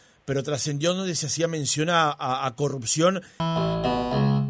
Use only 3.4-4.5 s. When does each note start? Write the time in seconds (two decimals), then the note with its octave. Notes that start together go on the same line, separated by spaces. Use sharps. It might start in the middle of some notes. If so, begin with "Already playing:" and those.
Already playing: E3
3.56 A1
3.84 B2
4.12 C#2